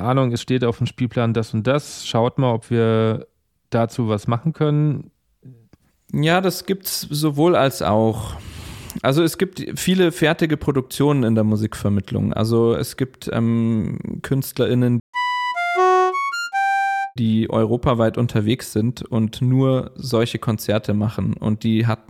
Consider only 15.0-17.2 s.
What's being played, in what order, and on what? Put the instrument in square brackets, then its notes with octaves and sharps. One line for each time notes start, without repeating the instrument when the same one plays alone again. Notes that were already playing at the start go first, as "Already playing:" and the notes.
[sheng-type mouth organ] B5
F5
F#4
C#6
F6
G5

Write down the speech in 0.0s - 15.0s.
Ahnung, es steht auf dem Spielplan das und das, schaut mal, ob wir dazu was machen können? Ja, das gibt's sowohl als auch. Also es gibt viele fertige Produktionen in der Musikvermittlung. Also es gibt ähm, KünstlerInnen,